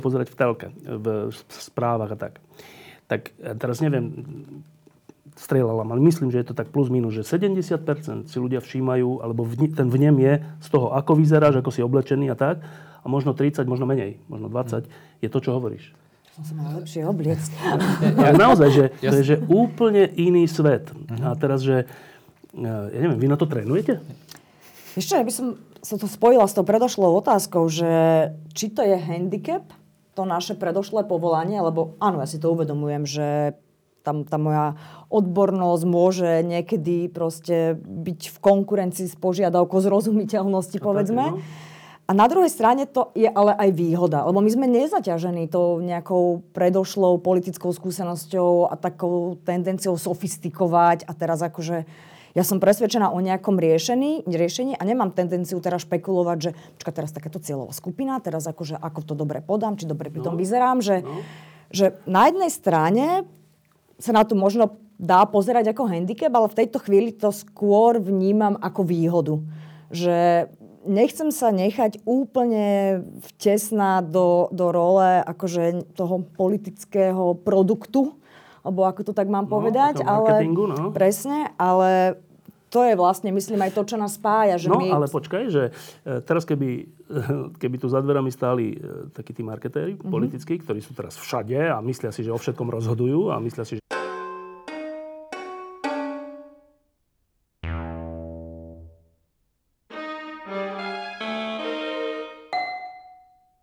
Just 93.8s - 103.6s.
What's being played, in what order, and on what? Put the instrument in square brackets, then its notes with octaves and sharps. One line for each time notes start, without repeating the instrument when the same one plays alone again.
[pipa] F#3 A4 C5
D#4
F#4
C#4 D4
[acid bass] E2
[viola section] D#4
G3 G#4 D5
[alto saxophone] F5 [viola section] G#5
[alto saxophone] A3
[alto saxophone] D#4 [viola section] A#4 C5
[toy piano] F#5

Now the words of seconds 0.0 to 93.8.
pozerať v telke, v správach a tak, tak teraz neviem, strieľala, ale myslím, že je to tak plus minus, že 70% si ľudia všímajú, alebo v, ten vnem je z toho, ako vyzeráš, ako si oblečený a tak, a možno 30, možno menej, možno 20, je to, čo hovoríš. Som sa mal lepšie obliecť. Ja, naozaj, že to je že úplne iný svet. A teraz, že, ja neviem, vy na to trénujete? Ešte, ja by som sa to spojila s tou predošlou otázkou, že či to je handicap, to naše predošlé povolanie, lebo áno, ja si to uvedomujem, že tam tá moja odbornosť môže niekedy proste byť v konkurencii s požiadavkou zrozumiteľnosti, povedzme. No. A na druhej strane to je ale aj výhoda, lebo my sme nezaťažení tou nejakou predošlou politickou skúsenosťou a takou tendenciou sofistikovať a teraz akože ja som presvedčená o nejakom riešení, riešení a nemám tendenciu teraz špekulovať, že počka, teraz takáto cieľová skupina, teraz akože ako to dobre podám, či dobre pri tom no. vyzerám, že, no. že na jednej strane sa na to možno dá pozerať ako handicap, ale v tejto chvíli to skôr vnímam ako výhodu. Že nechcem sa nechať úplne vtesná do, do role akože toho politického produktu, alebo ako to tak mám no, povedať, ale no. presne, ale to je vlastne, myslím, aj to, čo nás spája. Že no, my... ale počkaj, že e, teraz keby, keby tu za dverami stáli e, takí tí marketéri mm-hmm. politickí, ktorí sú teraz všade a myslia si, že o všetkom rozhodujú a myslia si,